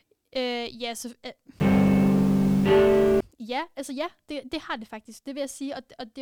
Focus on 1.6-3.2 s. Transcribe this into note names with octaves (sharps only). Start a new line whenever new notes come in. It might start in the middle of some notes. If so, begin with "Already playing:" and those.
Already playing: D3 G3 C4 F4 A4
D3 A3 D4 G4